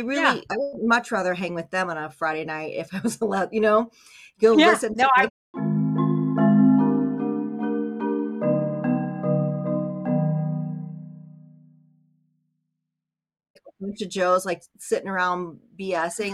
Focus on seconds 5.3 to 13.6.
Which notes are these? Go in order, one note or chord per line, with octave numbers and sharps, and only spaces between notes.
D#3 G#3 C4 F4
D#3 G#3 C4 F4
D#3 G#3 C4 F4
A3 D4 G4 A#4
A3 D4 G4 A#4
A3 D4 G4 A#4
A3 D4 G4 A#4
D3 F#3 B3 D#4
D3 F#3 B3 D#4
D3 F#3 B3 D#4
D3 F#3 B3 D#4
D#3 F#3 B3